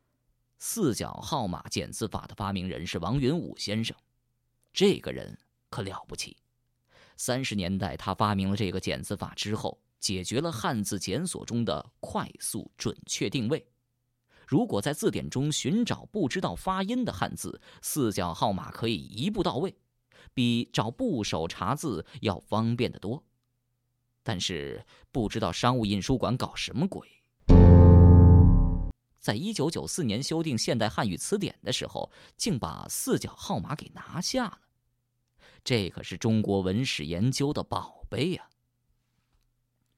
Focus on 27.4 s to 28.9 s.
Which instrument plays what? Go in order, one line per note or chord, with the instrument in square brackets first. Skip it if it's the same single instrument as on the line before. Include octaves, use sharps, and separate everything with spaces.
[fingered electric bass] D1 F2